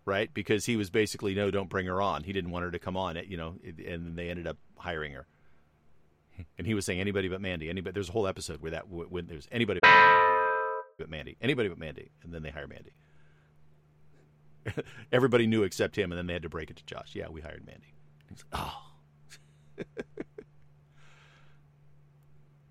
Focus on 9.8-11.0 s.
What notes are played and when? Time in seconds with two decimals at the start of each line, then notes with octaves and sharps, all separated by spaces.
9.83 A4 C5 D#5 B5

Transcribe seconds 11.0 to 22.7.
but Mandy, anybody but Mandy, and then they hire Mandy. Everybody knew except him, and then they had to break it to Josh. Yeah, we hired Mandy. He's like, oh.